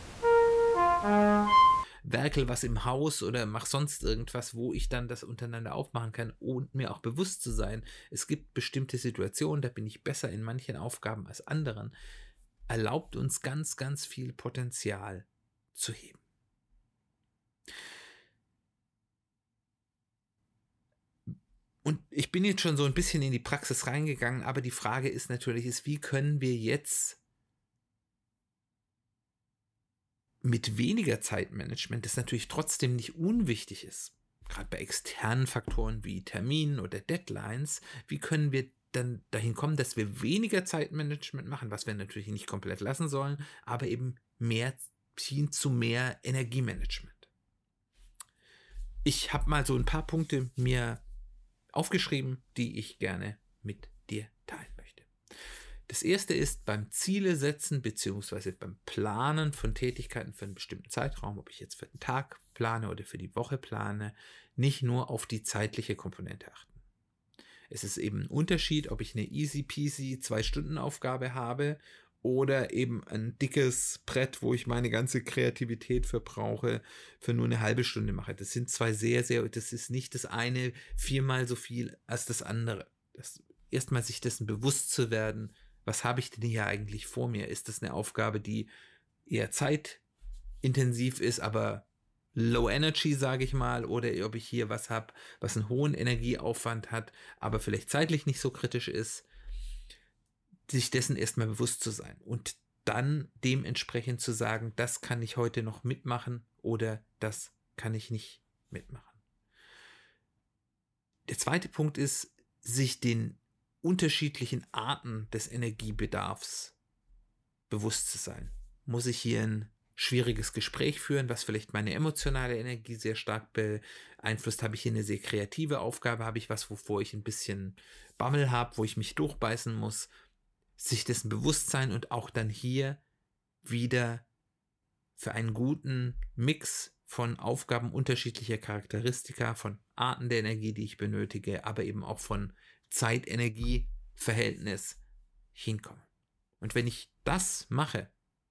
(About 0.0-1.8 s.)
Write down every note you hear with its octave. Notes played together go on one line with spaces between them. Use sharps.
A#4
F4
G#3
C6